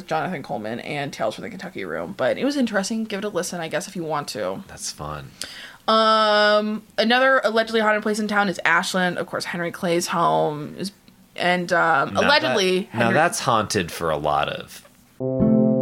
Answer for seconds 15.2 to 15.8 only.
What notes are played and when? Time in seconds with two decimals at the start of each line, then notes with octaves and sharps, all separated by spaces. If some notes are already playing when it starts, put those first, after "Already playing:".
Already playing: C3
15.39 D3 F3 A3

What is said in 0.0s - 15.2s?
Jonathan Coleman and Tales from the Kentucky Room. But it was interesting. Give it a listen, I guess, if you want to. That's fun. Um, another allegedly haunted place in town is Ashland. Of course, Henry Clay's home is, and um, Now allegedly, that- now that's haunted for a lot of.